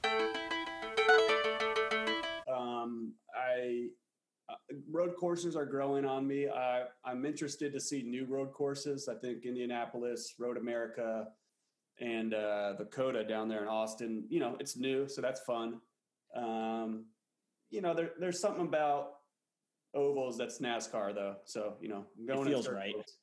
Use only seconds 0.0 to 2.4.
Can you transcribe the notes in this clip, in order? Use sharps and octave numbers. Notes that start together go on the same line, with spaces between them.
A3 G5
E4
E4
E4
E4
A3
A3 G5
F#5
E4 E5
A3 D5
A3
A3
A3
A3
E4
E4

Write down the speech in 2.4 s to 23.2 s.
Um, I uh, road courses are growing on me. I, I'm interested to see new road courses. I think Indianapolis, Road America, and uh, the COTA down there in Austin. You know, it's new, so that's fun. Um, you know, there, there's something about ovals that's NASCAR though. So you know, going feels in right.